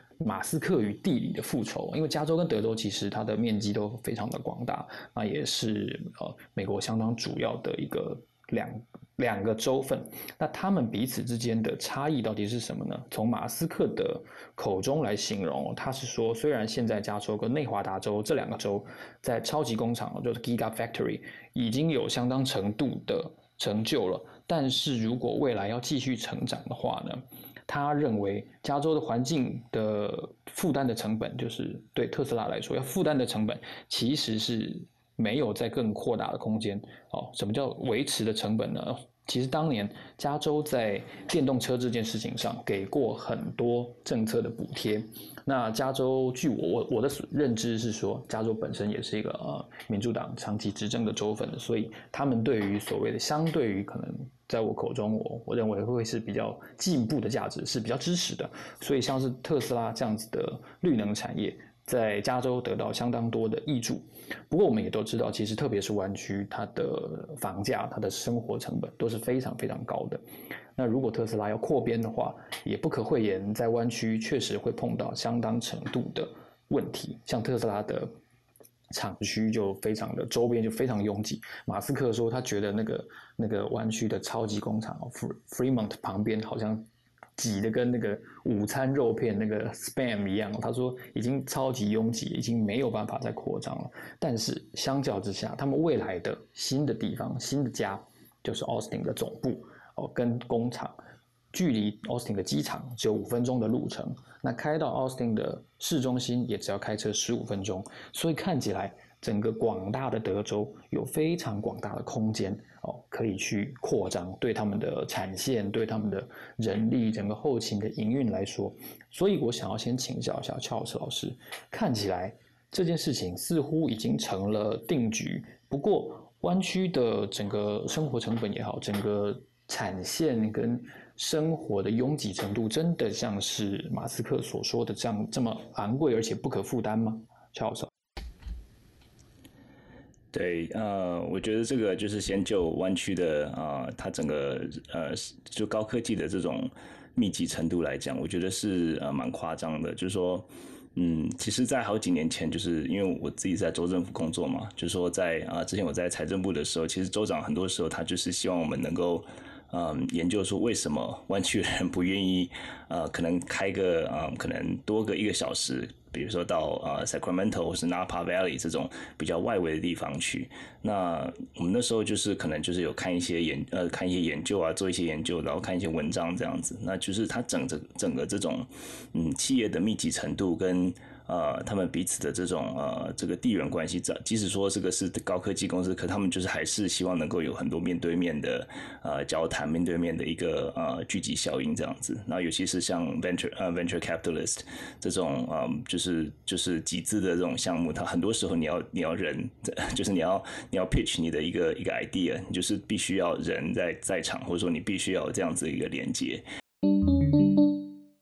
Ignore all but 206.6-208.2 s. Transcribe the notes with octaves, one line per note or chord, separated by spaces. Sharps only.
G3 D4
E2
C#4
D3
D4
G3
D4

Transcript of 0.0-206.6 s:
马斯克与地理的复仇，因为加州跟德州其实它的面积都非常的广大，那也是呃美国相当主要的一个。两两个州份，那他们彼此之间的差异到底是什么呢？从马斯克的口中来形容，他是说，虽然现在加州跟内华达州这两个州 在超级工厂，就是 Giga Factory 已经有相当程度的成就了，但是如果未来要继续成长的话呢，他认为加州的环境的负担的成本，就是对特斯拉来说要负担的成本，其实是。没有在更扩大的空间哦。什么叫维持的成本呢？其实当年加州在电动车这件事情上给过很多政策的补贴。那加州据我我我的认知是说，加州本身也是一个呃民主党长期执政的州份，所以他们对于所谓的相对于可能在我口中我我认为会是比较进步的价值是比较支持的。所以像是特斯拉这样子的绿能产业。在加州得到相当多的益助，不过我们也都知道，其实特别是湾区，它的房价、它的生活成本都是非常非常高的。那如果特斯拉要扩编的话，也不可讳言，在湾区确实会碰到相当程度的问题。像特斯拉的厂区就非常的周边就非常拥挤。马斯克说，他觉得那个那个湾区的超级工厂 Fremont 旁边好像。挤得跟那个午餐肉片那个 spam 一样，他说已经超级拥挤，已经没有办法再扩张了。但是相较之下，他们未来的新的地方、新的家 就是 Austin 的总部 哦，跟工厂 距离 Austin 的机场只有五分钟的路程，那开到 Austin 的市中心也只要开车十五分钟，所以看起来。整个广大的德州有非常广大的空间哦，可以去扩张，对他们的产线、对他们的人力、整个后勤的营运来说，所以我想要先请教一下乔老师老师，看起来这件事情似乎已经成了定局。不过，湾区的整个生活成本也好，整个产线跟生活的拥挤程度，真的像是马斯克所说的这样这么昂贵而且不可负担吗？乔老师。对，呃，我觉得这个就是先就湾区的啊，它整个呃，就高科技的这种密集程度来讲，我觉得是呃蛮夸张的。就是说，嗯，其实，在好几年前，就是因为我自己在州政府工作嘛，就是说在啊，之前我在财政部的时候，其实州长很多时候他就是希望我们能够。嗯，研究说为什么湾区人不愿意，呃，可能开个啊，可能多个一个小时，比如说到呃 Sacramento 或是 Napa Valley 这种比较外围的地方去。那我们那时候就是可能就是有看一些研呃看一些研究啊，做一些研究，然后看一些文章这样子。那就是它整个整个这种嗯企业的密集程度跟。呃，他们彼此的这种呃，这个地缘关系，这即使说这个是高科技公司，可他们就是还是希望能够有很多面对面的呃交谈，面对面的一个呃聚集效应这样子。那尤其是像 venture 呃 venture capitalist 这种呃，就是是就是集资的这种项目，它很多时候你要你要人，就是你要你要 pitch 你的一个一个 idea，你就是必须要人在在场，或者说你必须要有这样子一个连接。